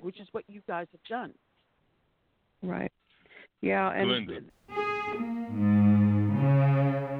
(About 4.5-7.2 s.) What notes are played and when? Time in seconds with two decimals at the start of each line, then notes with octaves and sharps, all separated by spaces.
4.73 G#4
5.16 A#3
5.55 G#2
6.36 C#3